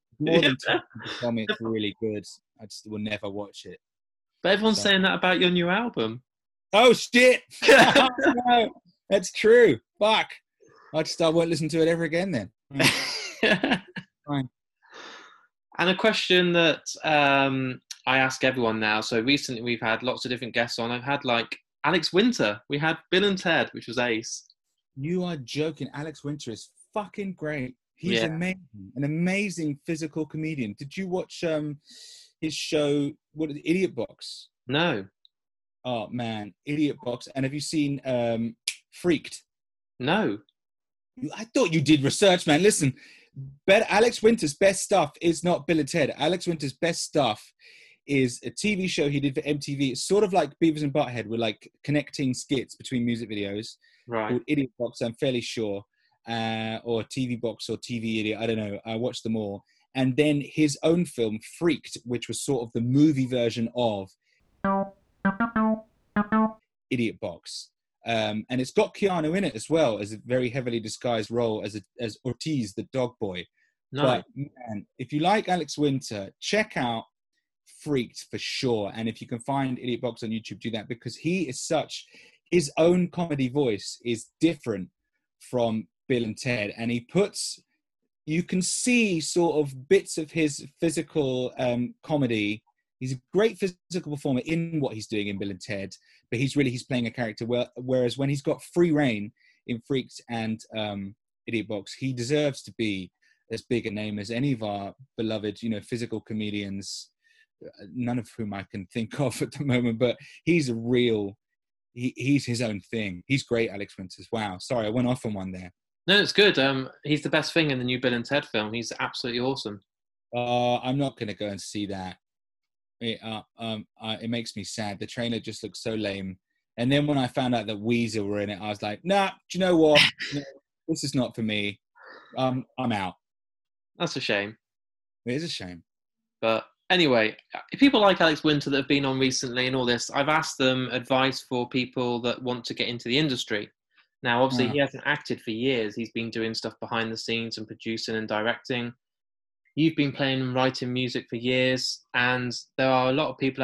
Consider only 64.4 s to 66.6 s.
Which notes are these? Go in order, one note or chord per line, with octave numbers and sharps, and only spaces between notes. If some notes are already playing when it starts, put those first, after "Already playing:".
G3
G3
A#3
A3
G#3
A3